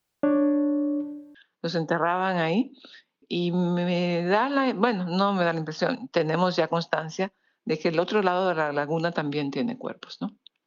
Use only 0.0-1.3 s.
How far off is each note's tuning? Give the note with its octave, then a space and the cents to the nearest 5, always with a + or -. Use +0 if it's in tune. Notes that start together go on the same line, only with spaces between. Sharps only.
D4 +0 C#5 +0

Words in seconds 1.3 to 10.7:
los enterraban ahí. Y me da la, bueno, no me da la impresión, tenemos ya constancia de que el otro lado de la laguna también tiene cuerpos, ¿no?